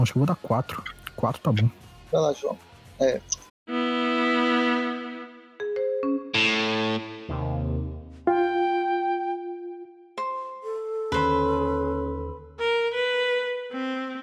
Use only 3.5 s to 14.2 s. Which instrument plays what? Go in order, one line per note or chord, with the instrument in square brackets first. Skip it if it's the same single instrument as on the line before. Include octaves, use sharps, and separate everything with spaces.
[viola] B3 E4
[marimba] G#4
C5
C#4
[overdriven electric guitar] A2
[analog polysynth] D#2 C3
[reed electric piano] F4 [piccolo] G5
[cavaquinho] C5
[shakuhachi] A4
[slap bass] D#2 D3 D#3 [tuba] C#4 [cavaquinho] B4 C5 B5
[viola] A#4
B4
C4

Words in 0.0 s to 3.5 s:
Acho que eu vou dar 4. 4 tá bom. Vai lá, João. É,